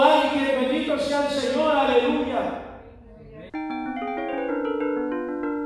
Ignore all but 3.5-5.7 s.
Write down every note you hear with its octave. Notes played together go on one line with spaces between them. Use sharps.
D#4 G5
B3 G5
C4
F5
G#4
G5
E4 C#5
C#4 C5
B4
D4 A#4
A4 A#4
D4 B4
B3
F4
D4
D4 A#4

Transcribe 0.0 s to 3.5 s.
alguien, bendito sea el Señor, aleluya.